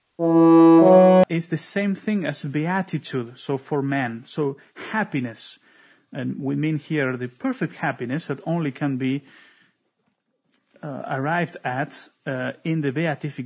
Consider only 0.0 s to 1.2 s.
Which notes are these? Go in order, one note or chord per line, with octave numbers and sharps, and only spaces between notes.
E3
F#3